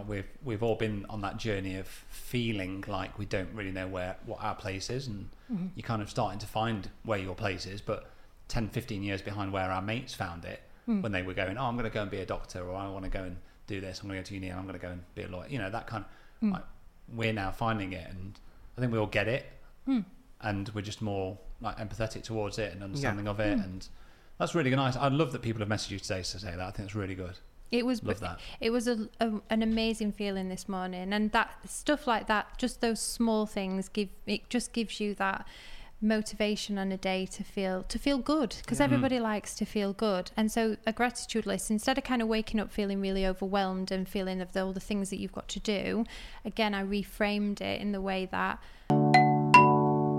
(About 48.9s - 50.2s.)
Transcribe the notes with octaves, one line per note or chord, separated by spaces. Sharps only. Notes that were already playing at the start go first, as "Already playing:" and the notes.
Already playing: D3 A3 D4 F#4
F#5
D3 A3 D4 F#4 B5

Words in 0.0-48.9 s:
Like we've we've all been on that journey of feeling like we don't really know where what our place is, and mm-hmm. you're kind of starting to find where your place is. But 10, 15 years behind where our mates found it hmm. when they were going, oh, I'm going to go and be a doctor, or I want to go and do this. I'm going to go to uni, and I'm going to go and be a lawyer. You know that kind of. Hmm. Like, we're now finding it, and I think we all get it, hmm. and we're just more like empathetic towards it and understanding of it, and that's really nice. I love that people have messaged you today to say that. I think it's really good. It was Love that. It was a, a, an amazing feeling this morning, and that stuff like that, just those small things, give it just gives you that motivation on a day to feel to feel good because everybody likes to feel good and so a gratitude list instead of kind of waking up feeling really overwhelmed and feeling of all the things that you've got to do again i reframed it in the way that